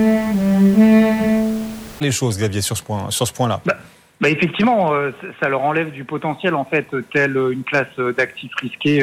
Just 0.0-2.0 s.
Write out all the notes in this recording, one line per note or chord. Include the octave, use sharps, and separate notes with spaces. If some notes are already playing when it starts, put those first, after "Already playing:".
Already playing: A3
G3
A3